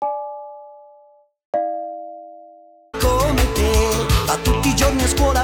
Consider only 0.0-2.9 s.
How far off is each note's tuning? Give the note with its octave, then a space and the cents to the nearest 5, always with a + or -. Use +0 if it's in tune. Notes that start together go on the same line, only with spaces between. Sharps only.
D5 +0 G#5 +30 D6 +0
E4 -25 D5 +35 F5 -5